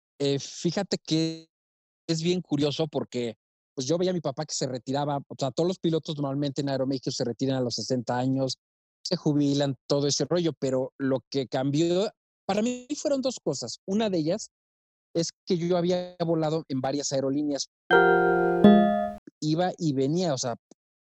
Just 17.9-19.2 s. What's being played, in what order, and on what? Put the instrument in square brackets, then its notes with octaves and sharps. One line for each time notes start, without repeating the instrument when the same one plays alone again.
[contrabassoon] F3 [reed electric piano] G4 A#4 G6 [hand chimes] F#5 F6
[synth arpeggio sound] G#3 [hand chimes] D#5 F5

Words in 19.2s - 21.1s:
iba y venía, o sea,